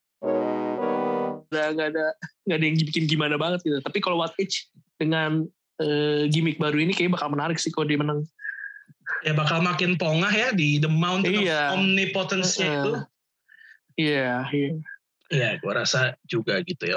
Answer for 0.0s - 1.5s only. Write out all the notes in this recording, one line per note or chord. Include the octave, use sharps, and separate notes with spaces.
B2 G#3 D#4 A#4 C#5
D#2 D#3 G3 B3 A#4 C#5